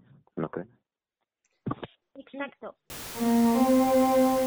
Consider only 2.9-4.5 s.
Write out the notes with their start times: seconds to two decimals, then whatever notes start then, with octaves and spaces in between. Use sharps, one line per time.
3.14 A#3
3.55 C4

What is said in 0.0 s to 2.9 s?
¿no creen? Exacto.